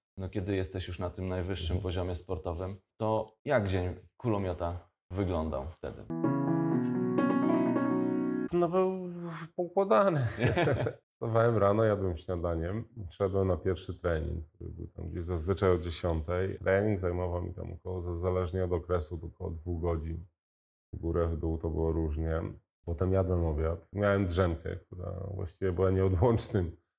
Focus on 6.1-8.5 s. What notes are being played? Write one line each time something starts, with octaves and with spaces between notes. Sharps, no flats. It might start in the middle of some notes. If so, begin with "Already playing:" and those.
Already playing: E3 B3
C#3 C#4
E3
B2
F#3
B2 C#4
C#4
F#3 D#4
E4
D#4
B2 D#4
C#4
F#3 D#4
B2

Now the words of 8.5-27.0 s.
No był poukładany. Wstawałem rano, jadłem śniadaniem, szedłem na pierwszy trening, który był tam gdzieś zazwyczaj o 10. Trening zajmował mi tam około, zależnie od okresu, około dwóch godzin. W górę, w dół to było różnie. Potem jadłem obiad. Miałem drzemkę, która właściwie była nieodłącznym